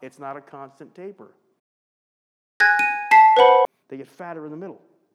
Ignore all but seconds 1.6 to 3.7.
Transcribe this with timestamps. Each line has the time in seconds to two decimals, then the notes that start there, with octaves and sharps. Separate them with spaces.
2.60 G#5 F#6 G#6 A#6
2.79 D#7
3.11 A5 B6 C7
3.37 B4 C5 F#5 B5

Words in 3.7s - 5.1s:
They get fatter in the middle.